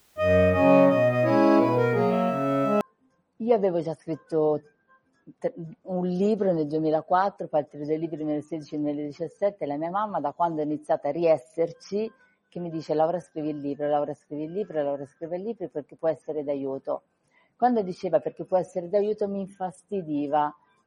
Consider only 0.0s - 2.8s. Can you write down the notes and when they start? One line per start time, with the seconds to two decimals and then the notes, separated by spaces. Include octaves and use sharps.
0.18 F#2 D#5
0.53 C#3 F#3 C#4 D#5
0.88 B2 D#5
1.12 D#5
1.23 G#3 C#4 E4 C#5
1.58 B2 B4
1.76 A#4
1.93 F#3 A#3 G#4
2.11 E5
2.28 C#3
2.64 G#3